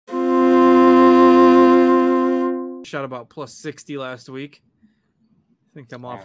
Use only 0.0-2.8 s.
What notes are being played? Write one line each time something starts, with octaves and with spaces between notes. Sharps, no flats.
C4 F4